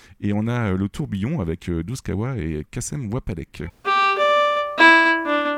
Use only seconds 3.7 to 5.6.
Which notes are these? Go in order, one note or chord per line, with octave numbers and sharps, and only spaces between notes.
G4
D5
E4
D4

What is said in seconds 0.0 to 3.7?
Et on a euh, le tourbillon avec euh, 12 Kawa et Kassem Wapadek.